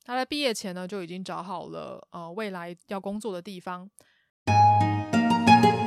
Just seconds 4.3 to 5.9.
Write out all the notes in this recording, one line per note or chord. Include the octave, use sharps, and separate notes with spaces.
G#2 G#5
D#4
A#3 F5
A#5
A#2 G#5
G#4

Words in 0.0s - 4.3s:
他在毕业前呢就已经找好了呃未来要工作的地方。